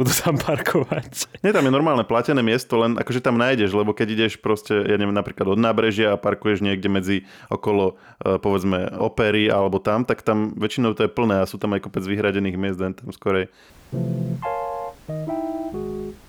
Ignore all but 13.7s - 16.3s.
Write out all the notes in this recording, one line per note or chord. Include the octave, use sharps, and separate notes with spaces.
C3 E3 F3 A3
A#4 C#5 F5 G#5 A5 C6
D#3 D#5
D#4 E4 E5 G5
G#1 G#3 F#4 G#4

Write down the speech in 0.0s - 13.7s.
budú tam parkovať. Nie, tam je normálne platené miesto, len akože tam nájdeš, lebo keď ideš proste, ja neviem, napríklad od nábrežia a parkuješ niekde medzi okolo, e, povedzme, opery alebo tam, tak tam väčšinou to je plné a sú tam aj kopec vyhradených miest, len tam skorej